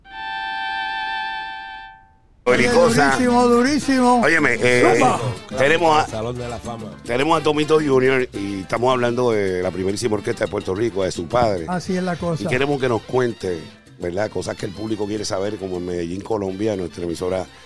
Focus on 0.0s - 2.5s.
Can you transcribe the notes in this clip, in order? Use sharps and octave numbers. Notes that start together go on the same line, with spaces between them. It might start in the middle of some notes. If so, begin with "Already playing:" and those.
G5 A5